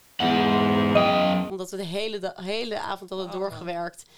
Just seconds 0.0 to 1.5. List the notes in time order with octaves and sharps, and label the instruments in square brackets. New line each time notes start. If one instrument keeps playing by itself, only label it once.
[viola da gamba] E2 [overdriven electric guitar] G#2 F#5
[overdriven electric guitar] F#2 G5 [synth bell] D#5